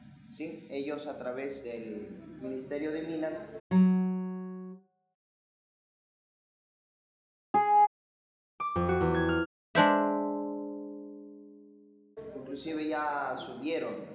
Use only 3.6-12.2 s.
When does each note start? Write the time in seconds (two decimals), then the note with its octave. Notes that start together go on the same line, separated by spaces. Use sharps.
3.71 F#3
7.54 G#4
8.60 D6
8.76 F2
8.89 F#4
9.01 E2
9.14 G#6
9.29 F6
9.75 G#3 D4 C5 E5